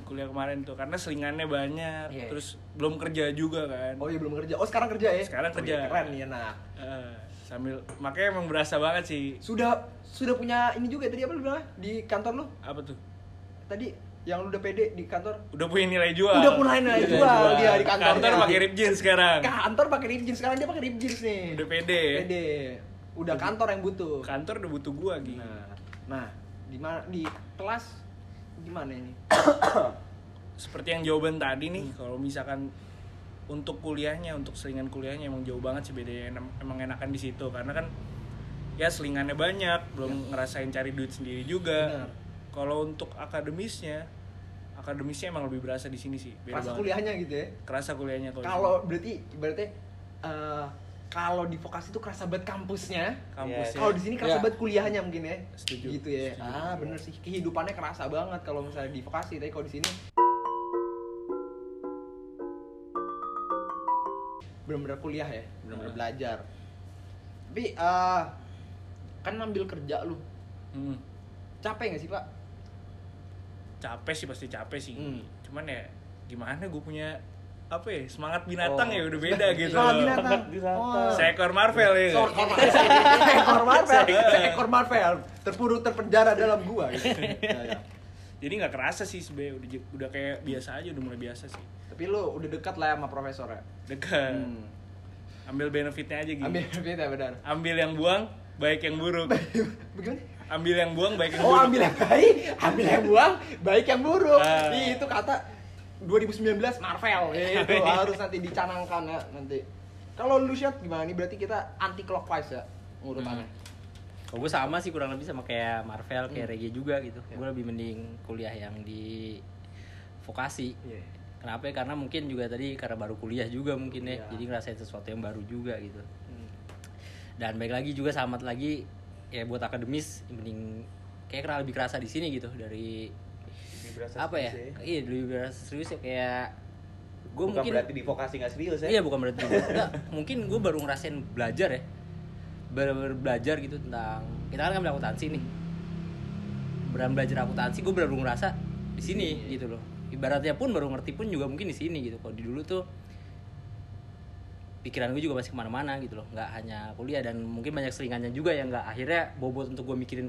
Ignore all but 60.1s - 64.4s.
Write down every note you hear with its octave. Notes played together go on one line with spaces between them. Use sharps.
F4 A#4 C#5 B5
C6
F4 A#4 C#5
D4 F#4 B4
D4 F#4 B4
D4 F4 A#4 C#5
D4 F4 A#4 C#5 D6
D6
D#6
D#6
E4 G4 C5 D6
C#6
B5
E4 G4 C5 C6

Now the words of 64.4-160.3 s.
benar-benar kuliah ya, benar-benar Nah. belajar. Tapi eh kan ngambil kerja lu. Hmm. Capek gak sih, Pak? capek sih pasti capek sih Hmm. cuman ya gimana gue punya apa ya semangat binatang Oh. ya udah beda gitu Semangat binatang. Oh. seekor Marvel ya Seekor Marvel. Seekor Marvel. Seekor Marvel. Terpuruk terpenjara dalam gua gitu. Ya, ya. jadi nggak kerasa sih sebenarnya udah udah kayak biasa aja udah mulai biasa sih Tapi lu udah dekat lah sama profesor ya. dekat Hmm. ambil benefitnya aja gitu Ambil beda benar. ambil yang buang baik yang buruk Bagaimana? ambil yang buang baik yang Oh buruk ambil yang baik, ambil yang buang, baik yang buruk. Ah. Ih, itu kata 2019 Marvel. Itu harus nanti dicanangkan ya nanti. Kalau lu shot gimana nih? Berarti kita anti clockwise ya urutannya. Kalau gue sama sih kurang lebih sama kayak Marvel, kayak Hmm. Reggae juga gitu. Ya. Gue lebih mending kuliah yang di vokasi. Iya. Kenapa? ya? Karena mungkin juga tadi karena baru kuliah juga mungkin ya. Iya. Jadi ngerasain sesuatu yang baru juga gitu. Hmm. Dan baik lagi juga sama lagi ya buat akademis mending kayak kena lebih kerasa di sini gitu dari apa ya? serius Iya, lebih berasa serius ya kayak gue bukan mungkin berarti di vokasi nggak serius ya? Iya bukan berarti enggak, mungkin gue baru ngerasain belajar ya. Benar belajar gitu tentang kita kan ngambil akuntansi nih. Benar belajar akuntansi gue baru ngerasa di sini gitu loh. Ibaratnya pun baru ngerti pun juga mungkin di sini gitu. Kalau di dulu tuh pikiran gue juga masih ke mana-mana gitu loh. Nggak hanya kuliah dan mungkin banyak selingannya juga yang nggak akhirnya bobot untuk gue mikirin